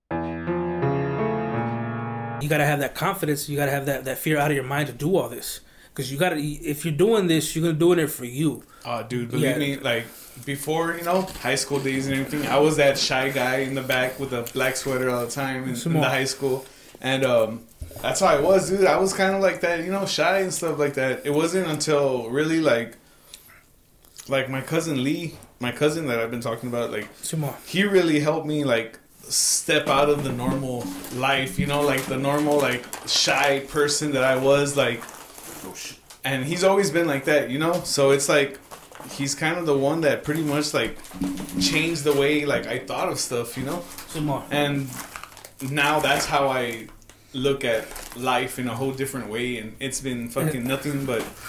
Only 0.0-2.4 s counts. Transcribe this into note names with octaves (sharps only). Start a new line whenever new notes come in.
E2
F3
C#3
A3
A#2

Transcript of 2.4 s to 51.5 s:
You gotta have that confidence. You gotta have that that fear out of your mind to do all this. Because you gotta, if you're doing this, you're gonna doing it for you. Oh, dude, believe Yeah. me, like before, you know, high school days and everything, I was that shy guy in the back with a black sweater all the time in, in the high school, and um, that's how I was, dude. I was kind of like that, you know, shy and stuff like that. It wasn't until really like, like my cousin Lee, my cousin that I've been talking about, like Some he really helped me like step out of the normal life, you know, like the normal like shy person that I was like oh, and he's always been like that, you know? So it's like he's kind of the one that pretty much like changed the way like I thought of stuff, you know? Some. And now that's how I look at life in a whole different way and it's been fucking nothing but